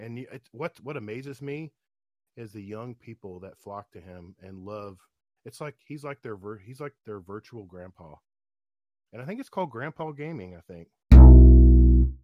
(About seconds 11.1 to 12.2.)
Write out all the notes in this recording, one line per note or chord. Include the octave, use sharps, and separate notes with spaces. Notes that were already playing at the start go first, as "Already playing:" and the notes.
B1 E4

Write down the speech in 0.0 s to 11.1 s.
And it, what what amazes me is the young people that flock to him and love it's like he's like their vir- he's like their virtual grandpa. And i think it's called grandpa gaming i think.